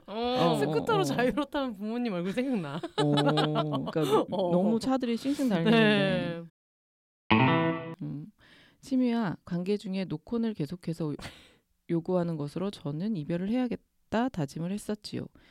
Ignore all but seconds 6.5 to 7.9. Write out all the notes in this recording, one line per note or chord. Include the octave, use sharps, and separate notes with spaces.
A2
C3
E3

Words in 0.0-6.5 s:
어. 스쿠터로 어. 자유로 타면 부모님 얼굴 생각나. 어, 그러니까 어. 너무 차들이 싱싱 달리는데 네.